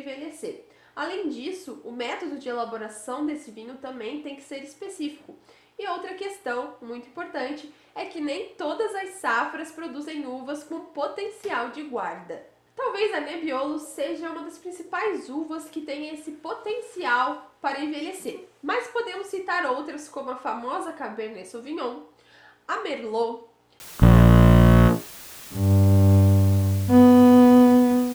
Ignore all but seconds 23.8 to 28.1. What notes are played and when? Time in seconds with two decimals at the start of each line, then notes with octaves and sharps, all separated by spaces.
24.02 A#1
25.54 G2
26.90 B3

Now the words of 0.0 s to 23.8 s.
envelhecer. Além disso, o método de elaboração desse vinho também tem que ser específico. E outra questão muito importante é que nem todas as safras produzem uvas com potencial de guarda. Talvez a Nebbiolo seja uma das principais uvas que tem esse potencial para envelhecer, mas podemos citar outras como a famosa Cabernet Sauvignon, a Merlot,